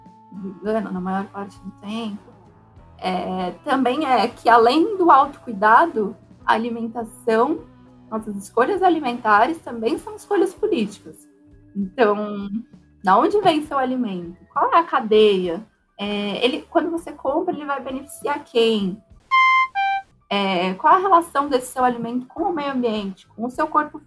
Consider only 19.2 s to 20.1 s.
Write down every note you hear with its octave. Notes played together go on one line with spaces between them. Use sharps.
C6
G5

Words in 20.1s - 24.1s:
É, qual a relação desse seu alimento com o meio ambiente, com o seu corpo